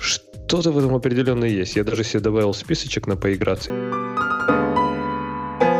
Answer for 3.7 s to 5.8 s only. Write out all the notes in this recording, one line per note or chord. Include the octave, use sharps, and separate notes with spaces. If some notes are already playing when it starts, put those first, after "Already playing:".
Already playing: B2 G3 B3
D6
D#6
F6
D#6
F6
D#2 D3 G#3 B3 D#6
B5
F3 B3 G#5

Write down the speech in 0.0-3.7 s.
что-то в этом определенно есть. Я даже себе добавил списочек на поиграться